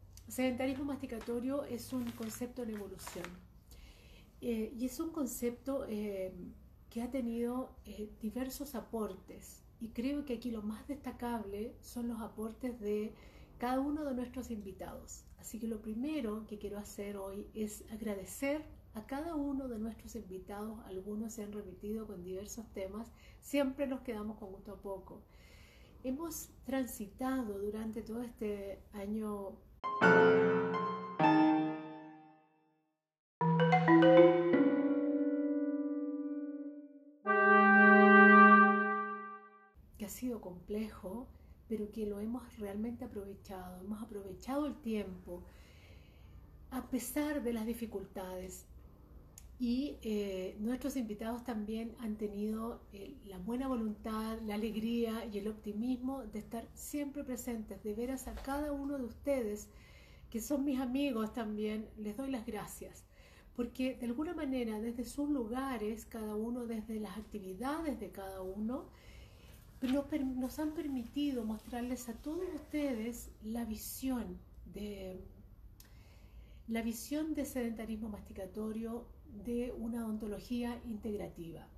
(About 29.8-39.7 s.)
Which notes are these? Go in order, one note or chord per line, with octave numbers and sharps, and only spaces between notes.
C6
B1 F2 A4 F6 F#6
C6
D#3 A5
E3
B4
F#5
E4
C5
F4
C#4 D4 B4
G#3 G4